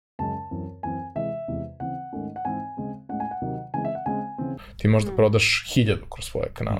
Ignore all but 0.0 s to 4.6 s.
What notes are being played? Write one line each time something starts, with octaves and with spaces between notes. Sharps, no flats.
F#2 C#3 G#3 C#4 A5
F#2 E3 C4
F#2 E3 C4 G#5
C3 E3 G#3 E5
E2 C3 E3 G#3
C#3 E3 C4 F#5
G#2 D#3 A3 C#4
F#5
G#2 E3 C4 G#5
C#3 G#3 C4
A2 G#3 C#4 F#5
G#5
F#5
C3 D#3 F#3
C#3 E3 G#3 C4 G#5
E5
F#5
C#3 G#3 C4 G#5
C#3 E3 C4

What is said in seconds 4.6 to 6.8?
Ti možda prodaš 1000 kroz svoje kanale.